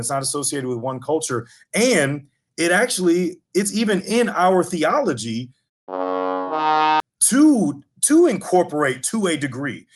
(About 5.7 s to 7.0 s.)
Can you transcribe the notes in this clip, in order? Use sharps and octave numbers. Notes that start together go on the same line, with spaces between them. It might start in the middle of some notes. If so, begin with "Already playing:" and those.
F#2
D#3